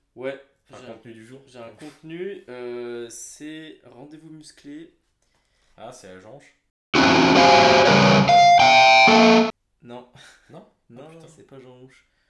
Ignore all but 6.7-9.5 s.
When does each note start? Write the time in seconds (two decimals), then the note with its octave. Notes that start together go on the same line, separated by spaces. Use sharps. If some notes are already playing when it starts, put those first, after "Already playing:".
6.95 C4 C#4 E4 F#4
7.35 F#4 G4 C5 F5 F#5 G#5
7.85 C#3 E3 G3 A#4 B4 C#5
8.29 F5
8.60 E5 G5
9.07 A#3 A4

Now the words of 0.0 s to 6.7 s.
Ouais. Un contenu du jour J'ai un contenu, euh, c'est rendez-vous musclé. Ah, c'est à Jean